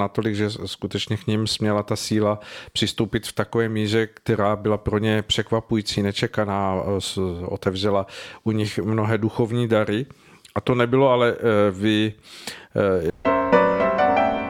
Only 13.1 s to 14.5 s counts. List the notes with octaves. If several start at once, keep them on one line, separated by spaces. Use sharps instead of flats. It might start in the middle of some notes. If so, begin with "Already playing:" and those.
F#2 C5 E5
F#3 B4 D5
G3 C5 E5
D5 F#5
F#2
E5 G5